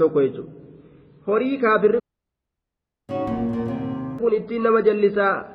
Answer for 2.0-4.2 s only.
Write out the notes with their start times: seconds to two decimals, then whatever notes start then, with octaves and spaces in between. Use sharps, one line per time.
3.09 C#3 D#4 F#4
3.27 A#2 A#3
3.49 E2 A#2
3.65 D#2 C3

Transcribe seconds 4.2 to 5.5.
kun ittiin nama jallisaa